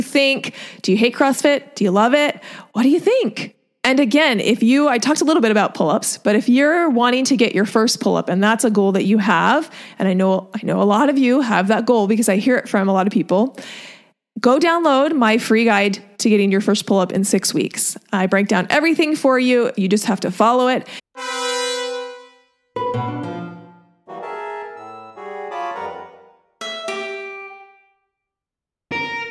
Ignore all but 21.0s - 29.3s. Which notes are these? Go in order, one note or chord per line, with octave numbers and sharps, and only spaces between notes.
C4 B4
B4
B2
D4
F3
E3 F#3 G3 A#3 F#4
G#4 A#4 E5 A5
A2 E6
G3 F#4 G#4
F4 C#5 A5 B5 D6 D#6
F2 G3 A#4 B4 F#5 A#5
E5
G4
A#4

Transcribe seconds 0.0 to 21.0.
think. Do you hate CrossFit? Do you love it? What do you think? And again, if you, I talked a little bit about pull-ups, but if you're wanting to get your first pull-up and that's a goal that you have, and I know, I know a lot of you have that goal because I hear it from a lot of people, go download my free guide to getting your first pull up in six weeks. I break down everything for you. You just have to follow it